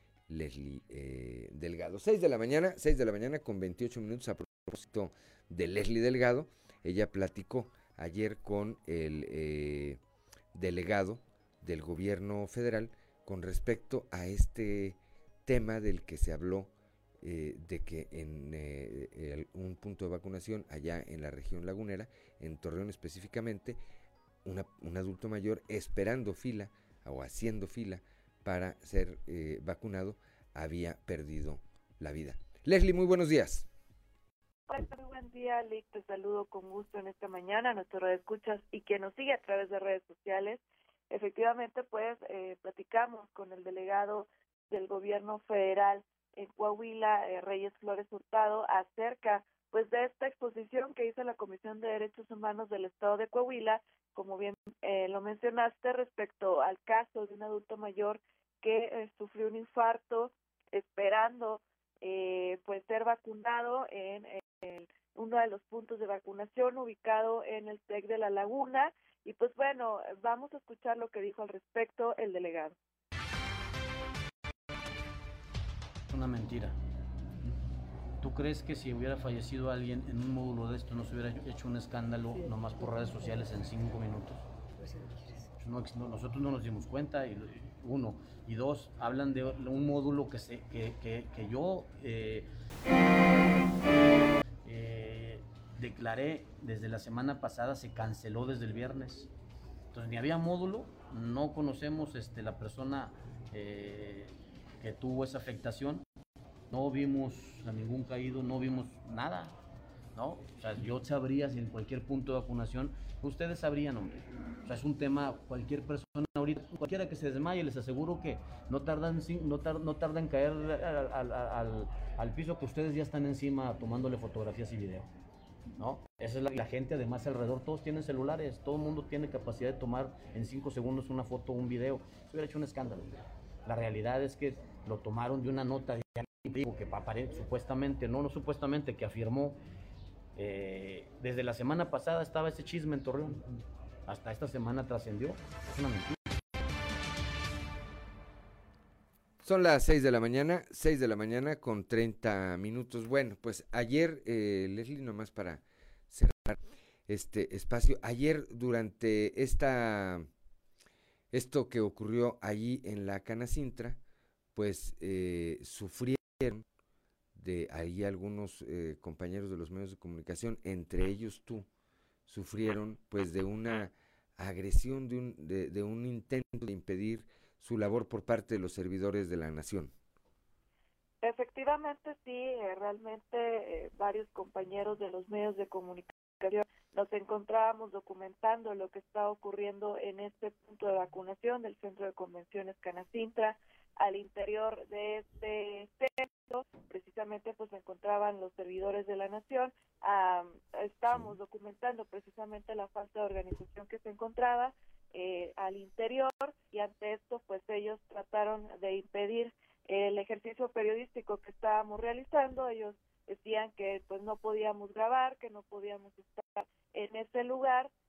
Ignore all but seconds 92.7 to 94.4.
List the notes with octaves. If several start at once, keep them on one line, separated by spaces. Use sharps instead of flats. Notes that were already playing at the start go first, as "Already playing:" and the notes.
D#3 F3 F#3 C4 F4
D#2 D3 D4 E4 G#4 D5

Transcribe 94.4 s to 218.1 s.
eh, declaré desde la semana pasada, se canceló desde el viernes. Entonces ni había módulo, no conocemos este, la persona eh, que tuvo esa afectación, no vimos a ningún caído, no vimos nada. ¿No? O sea, yo sabría si en cualquier punto de vacunación, ustedes sabrían, hombre. O sea, es un tema, cualquier persona ahorita, cualquiera que se desmaye, les aseguro que no tardan, no, no tardan en caer al, al, al, piso que ustedes ya están encima tomándole fotografías y video. ¿No? Esa es la, la, gente, además alrededor, todos tienen celulares, todo el mundo tiene capacidad de tomar en cinco segundos una foto o un video. Eso hubiera hecho un escándalo. La realidad es que lo tomaron de una nota de que supuestamente, no, no supuestamente, que afirmó eh, desde la semana pasada estaba ese chisme en Torreón. Hasta esta semana trascendió. Es una mentira. Son las 6 de la mañana, 6 de la mañana con 30 minutos. Bueno, pues ayer, eh, Leslie, nomás para cerrar este espacio, ayer durante esta, esto que ocurrió allí en la Canacintra, pues eh, sufrieron de ahí algunos eh, compañeros de los medios de comunicación, entre ellos tú, sufrieron pues de una agresión, de un, de, un intento de impedir su labor por parte de los servidores de la nación. Efectivamente, sí, eh, realmente eh, varios compañeros de los medios de comunicación nos encontrábamos documentando lo que está ocurriendo en este punto de vacunación del Centro de Convenciones Canacintra. Al interior de este centro, precisamente, pues se encontraban los servidores de la nación. estábamos documentando precisamente la falta de organización que se encontraba eh, al interior y ante esto, pues ellos trataron de impedir el ejercicio periodístico que estábamos realizando. Ellos decían que pues no podíamos grabar, que no podíamos estar en ese lugar.